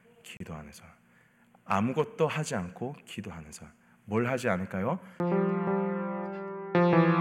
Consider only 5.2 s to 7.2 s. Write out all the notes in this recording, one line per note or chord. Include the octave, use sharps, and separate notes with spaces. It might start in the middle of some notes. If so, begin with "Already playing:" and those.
Already playing: F3
G3
G3
F3
E3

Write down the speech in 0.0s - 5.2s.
기도하는 손. 아무것도 하지 않고 기도하는 손. 뭘 하지 않을까요?